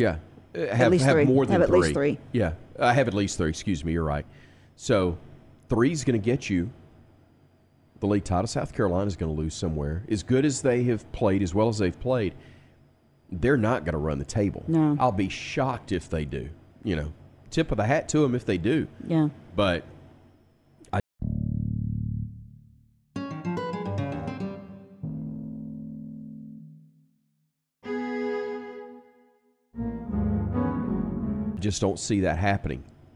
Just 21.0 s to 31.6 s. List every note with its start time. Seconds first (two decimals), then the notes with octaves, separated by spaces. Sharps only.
21.22 D1
23.16 C#4
23.31 D#3
23.45 F3
23.57 B4
23.73 G#3
23.85 G2
23.98 C#3
24.12 D#2
24.27 C4
24.40 G3
25.03 D#3 A3 C4
27.83 B3 G#4
29.75 A1 A#3
30.10 D2 G2 F3 G#3
30.50 D#3 E3 G#3 B3 C#4
30.85 F#1 D2 C#3 F#3 G#3
31.20 D#2 C#3 G#3 A3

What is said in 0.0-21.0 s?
Yeah, Uh, have least have three. more than Have at three. least three. Yeah, I have at least three. Excuse me, you're right. So three's going to get you the league title. South Carolina is going to lose somewhere. As good as they have played, as well as they've played, they're not going to run the table. No. I'll be shocked if they do. You know, tip of the hat to them if they do. Yeah. But I